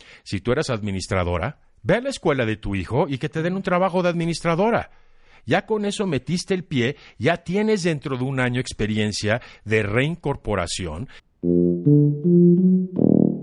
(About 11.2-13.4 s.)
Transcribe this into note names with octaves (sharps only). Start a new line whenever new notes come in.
F2
D3
F3
F#3
D#1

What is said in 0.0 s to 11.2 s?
si tú eras administradora, ve a la escuela de tu hijo y que te den un trabajo de administradora. Ya con eso metiste el pie, ya tienes dentro de un año experiencia de reincorporación.